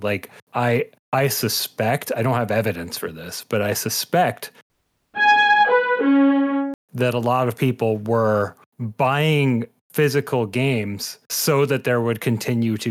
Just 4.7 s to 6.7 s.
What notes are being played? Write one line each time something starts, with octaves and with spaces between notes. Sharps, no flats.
G#5
B4
C#4